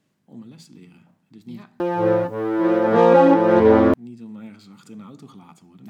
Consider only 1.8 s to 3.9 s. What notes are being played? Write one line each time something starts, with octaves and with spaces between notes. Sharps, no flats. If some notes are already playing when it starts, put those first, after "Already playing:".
Already playing: F3
A2
A2
F3
F3 A#3
C#4
A2
F2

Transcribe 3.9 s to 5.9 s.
niet om ergens achter in de auto gelaten te worden.